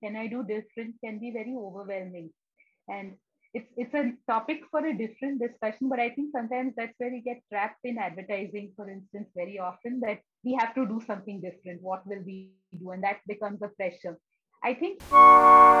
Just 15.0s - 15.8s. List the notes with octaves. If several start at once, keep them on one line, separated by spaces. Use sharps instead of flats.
A#3 D4 F#4 C#6
C#6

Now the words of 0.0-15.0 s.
Can i do different? can be very overwhelming. And it's it's a topic for a different discussion but i think sometimes that's where we get trapped in advertising for instance very often that we have to do something different. What will we do? And that becomes a pressure. I think